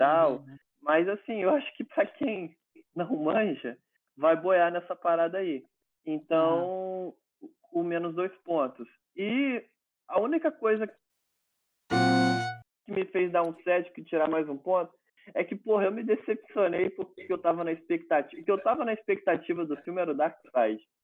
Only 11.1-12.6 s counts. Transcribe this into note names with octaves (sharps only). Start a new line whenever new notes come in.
A#2 F#3 C4 F#5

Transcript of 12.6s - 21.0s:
que me fez dar um 7, que tirar mais um ponto, é que, porra, eu me decepcionei porque eu tava na expectativa. que eu tava na expectativa do filme era o Dark Side.